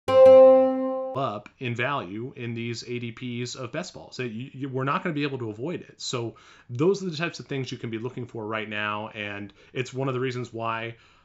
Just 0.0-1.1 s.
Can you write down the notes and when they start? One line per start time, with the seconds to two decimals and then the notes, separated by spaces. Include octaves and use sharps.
0.08 C4
0.26 C4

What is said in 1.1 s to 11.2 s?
up in value in these ADPs of best balls. You, you, we're not going to be able to avoid it. So those are the types of things you can be looking for right now, and it's one of the reasons why